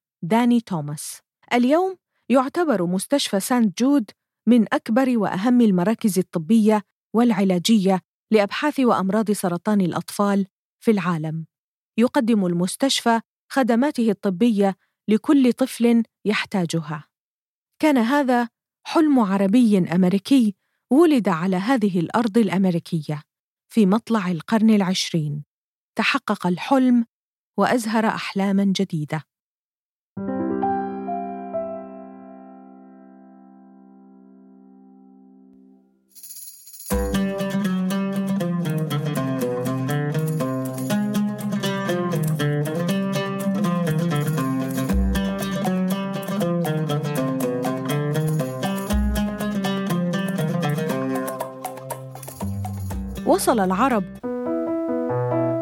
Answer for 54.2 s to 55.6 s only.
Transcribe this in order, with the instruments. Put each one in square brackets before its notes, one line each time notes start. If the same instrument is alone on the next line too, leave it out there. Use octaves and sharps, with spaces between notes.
[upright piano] B3
E4
E4
B3
B2
E4